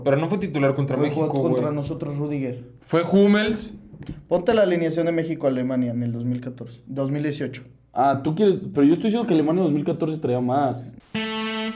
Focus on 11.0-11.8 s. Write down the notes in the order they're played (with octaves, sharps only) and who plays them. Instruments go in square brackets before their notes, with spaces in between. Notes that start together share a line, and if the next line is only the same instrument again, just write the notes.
[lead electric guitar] A3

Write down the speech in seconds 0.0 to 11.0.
Pero no fue titular contra Fue México, jugó contra güey. nosotros Rudiger. Fue Hummels. Ponte la alineación de México-Alemania en el 2014. 2018. Ah, tú quieres. Pero yo estoy diciendo que Alemania 2014 traía más.